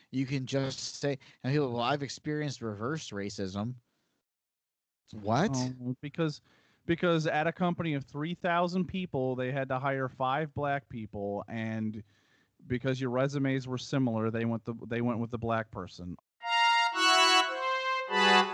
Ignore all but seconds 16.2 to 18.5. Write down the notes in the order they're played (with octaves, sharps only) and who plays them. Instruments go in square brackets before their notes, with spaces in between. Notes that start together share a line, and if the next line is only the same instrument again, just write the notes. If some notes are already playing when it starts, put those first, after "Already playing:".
[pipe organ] F5 A#5
E4 F#4 C#6 E6 F#6
C5
G3 F#4 G#4 B4 A5 B5